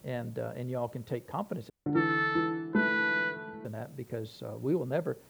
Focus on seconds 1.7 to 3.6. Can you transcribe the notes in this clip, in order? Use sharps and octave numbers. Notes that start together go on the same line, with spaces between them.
D3
E3 A4
E3
A3 B4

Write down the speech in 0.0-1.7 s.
and, uh, and y'all can take confidence